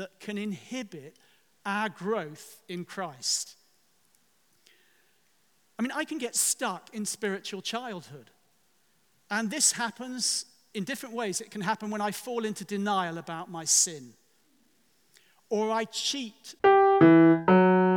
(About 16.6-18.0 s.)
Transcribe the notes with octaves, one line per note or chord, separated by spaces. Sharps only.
G4
E3
F#3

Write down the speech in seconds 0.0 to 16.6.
that can inhibit our growth in Christ. I mean, I can get stuck in spiritual childhood. And this happens in different ways. It can happen when I fall into denial about my sin. Or I cheat,